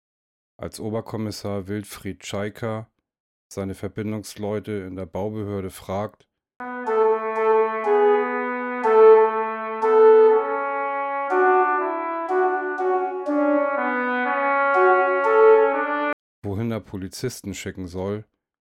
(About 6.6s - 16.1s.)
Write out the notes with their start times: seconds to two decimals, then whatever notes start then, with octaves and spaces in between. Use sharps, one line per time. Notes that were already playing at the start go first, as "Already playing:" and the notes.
Already playing: B3
6.86 A3 A4
7.36 A4
7.85 B3 G#4
8.84 A3 A4
9.82 B3 A4
10.32 C#4
11.30 D4 F#4
11.80 E4
12.29 D4 F#4
12.79 C#4 F#4
13.27 C#4 D4
13.77 B3
14.26 C#4
14.75 F#4
15.25 A4
15.74 D4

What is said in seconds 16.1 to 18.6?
wohin er Polizisten schicken soll,